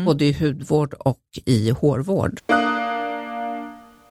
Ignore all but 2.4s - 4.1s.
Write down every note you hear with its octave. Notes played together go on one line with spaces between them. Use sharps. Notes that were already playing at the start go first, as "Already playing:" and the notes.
A#3 D4 D#6 F#6